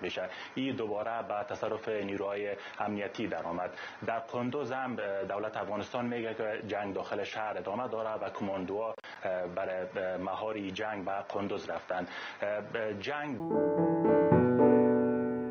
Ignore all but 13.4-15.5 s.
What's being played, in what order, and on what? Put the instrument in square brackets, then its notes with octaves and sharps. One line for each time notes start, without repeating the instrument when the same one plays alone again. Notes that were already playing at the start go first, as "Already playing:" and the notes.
Already playing: [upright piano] E3
A3 D4
E3
A3 D4
B2
B3 D4 A4